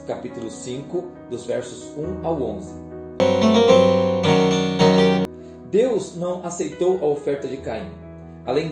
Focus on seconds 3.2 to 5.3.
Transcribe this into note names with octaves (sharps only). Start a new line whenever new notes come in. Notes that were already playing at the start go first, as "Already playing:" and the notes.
Already playing: G2 F#3 C4
A3
A#3
G2 F#3 C4
F#2 D#3 F#3 D4
D4
F#2 D#3 F#3 D#4
G4